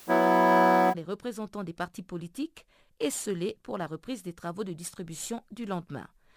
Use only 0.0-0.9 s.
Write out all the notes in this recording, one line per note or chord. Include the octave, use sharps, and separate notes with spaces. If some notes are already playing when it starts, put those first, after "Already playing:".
F#3 B3 E4